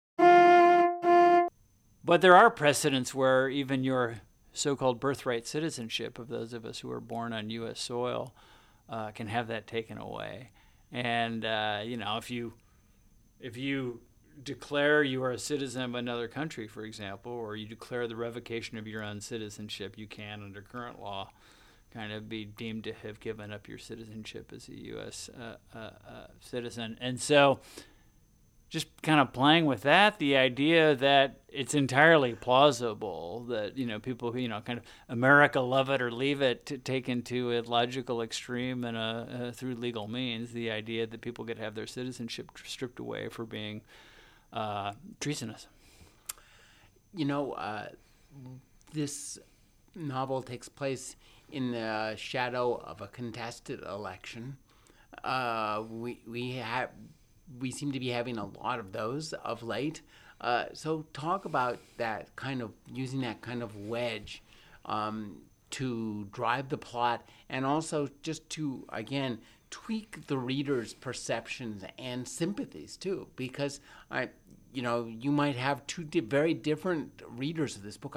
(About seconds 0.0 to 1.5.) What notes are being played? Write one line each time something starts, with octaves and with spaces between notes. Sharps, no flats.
F4
F4